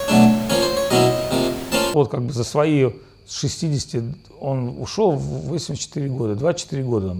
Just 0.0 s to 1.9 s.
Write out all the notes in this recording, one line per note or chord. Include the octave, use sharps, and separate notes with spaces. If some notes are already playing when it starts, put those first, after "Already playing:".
Already playing: C#5
B2 F#3 A3 D4
F3 A#3 C#4 C#5
C5
C#5
B2 F#3 A#3 C#4 E4 D#5
C3 F3 A#3
F3 A#3 C#4 F4 A5